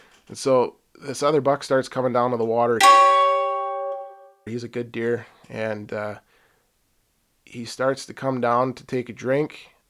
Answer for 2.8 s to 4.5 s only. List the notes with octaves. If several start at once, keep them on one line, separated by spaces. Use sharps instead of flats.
G4 C#5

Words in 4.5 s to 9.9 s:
He's a good deer. And uh, he starts to come down to take a drink